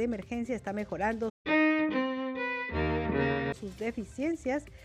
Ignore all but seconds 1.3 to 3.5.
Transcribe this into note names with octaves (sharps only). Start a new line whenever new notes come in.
D#4
C4
B4
D#2 A#3
C#3 A#3